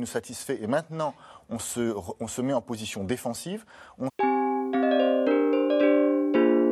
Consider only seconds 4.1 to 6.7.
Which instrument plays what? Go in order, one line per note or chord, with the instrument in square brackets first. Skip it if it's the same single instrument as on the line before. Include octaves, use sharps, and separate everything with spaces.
[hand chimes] C4 G4 G#5
C4 G4 F5
D#5
D5
C5
D4 G4 A#4
C5
D5
D4 G4 C5
A#3 D4 F4 G#4 C5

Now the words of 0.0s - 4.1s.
nous satisfait, et maintenant on se, on se met en position défensive, on